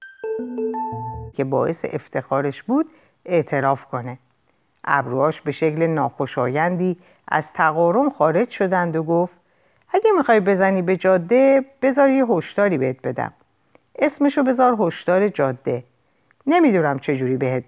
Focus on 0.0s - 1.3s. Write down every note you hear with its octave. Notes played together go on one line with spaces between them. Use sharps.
G6
A4
B3
A4
A5
A#2
D#2